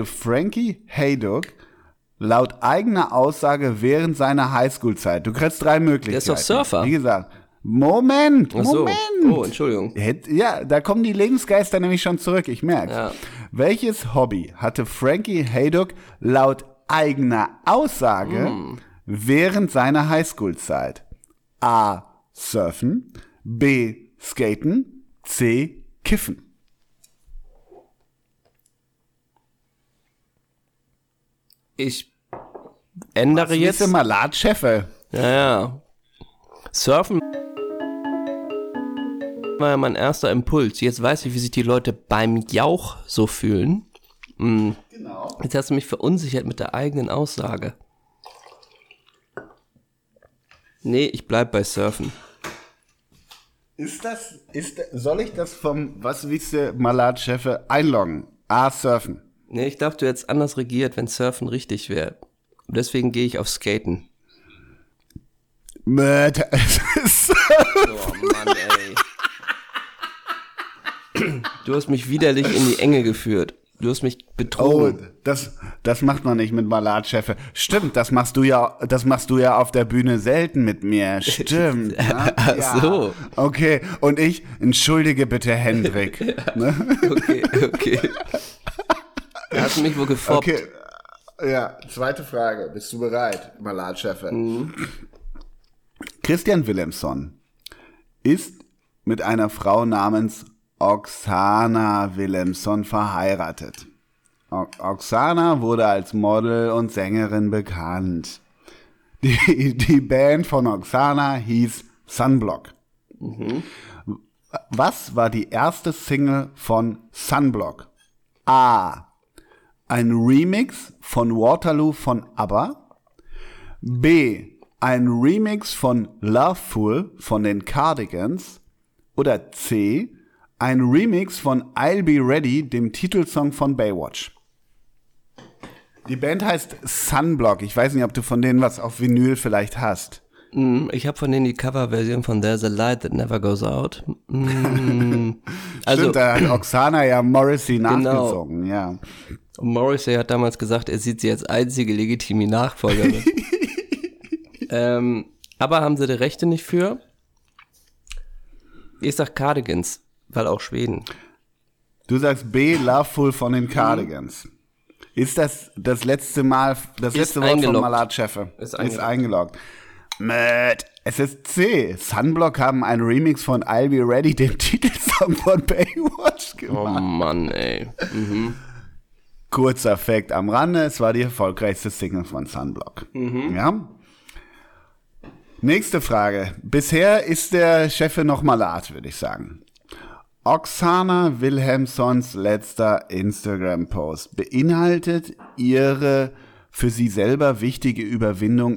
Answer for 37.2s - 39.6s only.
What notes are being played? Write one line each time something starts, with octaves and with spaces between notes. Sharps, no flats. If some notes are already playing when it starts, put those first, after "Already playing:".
Already playing: C#4 D#4
C#5
G#4
D#4
C#4 E4
C#4
E4
C#5
D#4
G#4
B3 C#4
C#4
A#3
C#5
A#3
G#4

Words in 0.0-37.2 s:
Frankie Haydock laut eigener Aussage während seiner Highschool-Zeit? Du kriegst drei Möglichkeiten. Der ist doch Surfer. Wie gesagt, Moment, Ach so. Moment. Oh, Entschuldigung. Ja, da kommen die Lebensgeister nämlich schon zurück, ich merk's. Ja. Welches Hobby hatte Frankie Haydock laut eigener Aussage Hm. während seiner Highschool-Zeit? A. Surfen, B. Skaten, C. Kiffen. Ich ändere Jetzt jetzt. mal Ladchefe. Ja, ja. Surfen